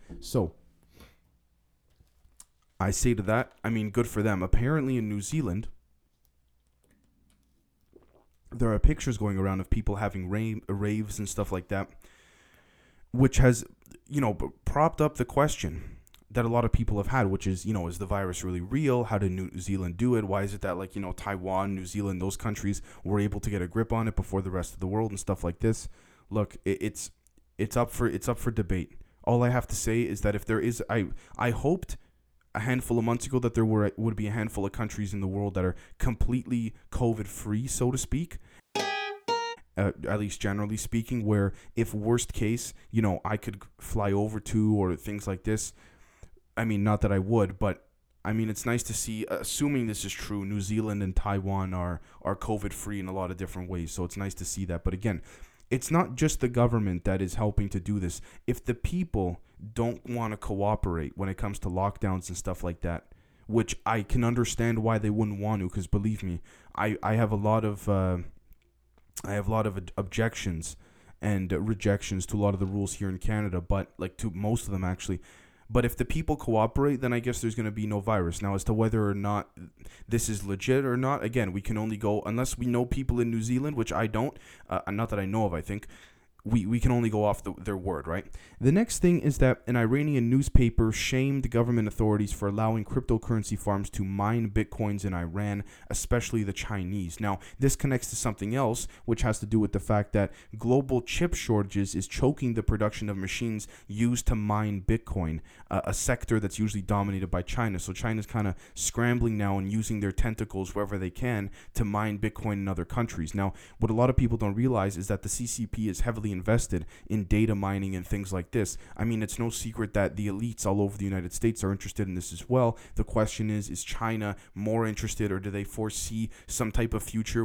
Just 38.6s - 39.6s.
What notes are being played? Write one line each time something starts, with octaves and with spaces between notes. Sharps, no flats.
G4 G#4
A#4